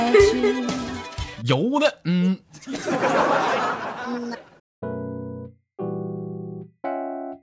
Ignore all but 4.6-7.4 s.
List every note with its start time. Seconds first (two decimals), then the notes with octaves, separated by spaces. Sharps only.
4.82 F#2 B2 A3 C#4 A#4 B4
5.79 A#2 E3 G3 F#4 G4
6.84 C#4 F4 D#5 E5 F#5 G5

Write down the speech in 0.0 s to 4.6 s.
油的，嗯嗯，